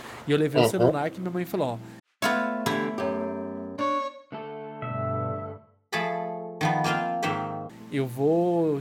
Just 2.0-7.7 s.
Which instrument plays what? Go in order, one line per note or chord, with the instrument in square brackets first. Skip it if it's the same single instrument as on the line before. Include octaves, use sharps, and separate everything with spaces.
[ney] A3 [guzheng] B3 F4 C#5 [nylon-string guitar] E5
[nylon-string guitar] D3 E3 G4 [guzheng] E4
[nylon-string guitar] F#2 G4
[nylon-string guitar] D4 [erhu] C#5
[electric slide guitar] D3 A3 A4
[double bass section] G2 [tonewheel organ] B2 [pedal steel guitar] E5
[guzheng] F3 A3 G#4 E5 A5 B5
D#3 F3 B3
A#3 C4 F4 C5 F5
G#2 D#3 A#3 C4 C5 E5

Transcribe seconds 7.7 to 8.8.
eu vou.